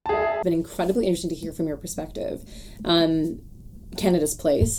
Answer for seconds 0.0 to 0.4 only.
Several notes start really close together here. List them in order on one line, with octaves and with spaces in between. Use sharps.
A5 G#4 E5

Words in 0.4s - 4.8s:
been incredibly interesting to hear from your perspective, um, Canada's place